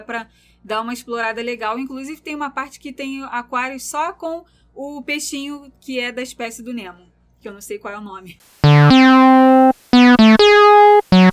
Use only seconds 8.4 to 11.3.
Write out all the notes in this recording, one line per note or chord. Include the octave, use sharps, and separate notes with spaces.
D3
C4
B3
A3
G#4
F#3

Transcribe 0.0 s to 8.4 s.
pra dar uma explorada legal. Inclusive, tem uma parte que tem aquário só com o peixinho que é da espécie do Nemo. Que eu não sei qual é o nome.